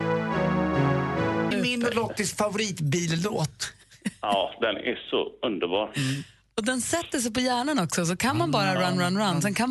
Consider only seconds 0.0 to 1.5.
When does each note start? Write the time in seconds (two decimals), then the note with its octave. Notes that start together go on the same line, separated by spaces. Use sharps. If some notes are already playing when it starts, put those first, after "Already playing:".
Already playing: A2 E3 B4
0.30 D#2 D#3 F#3 C#5
0.73 E2 C#3 F#3 C#5
1.16 A2 E3 B4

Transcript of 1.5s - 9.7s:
är min och Lottis favoritbillåt. Ja, den är så underbar. Och den sätter sig på hjärnan också, så kan man bara run, run, run, sen kan